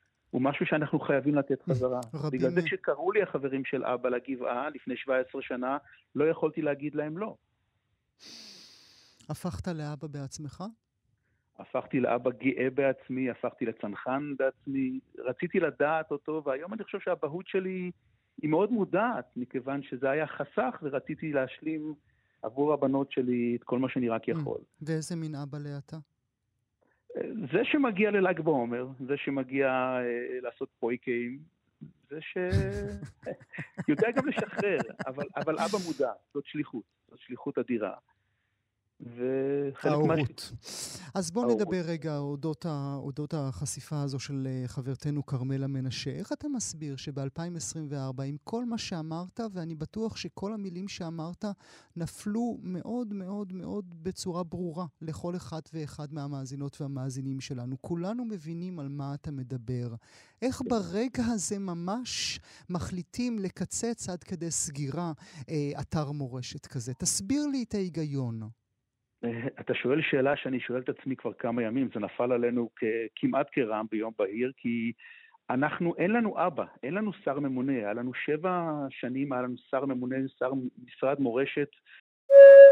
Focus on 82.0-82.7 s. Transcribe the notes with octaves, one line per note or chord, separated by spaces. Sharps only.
C#5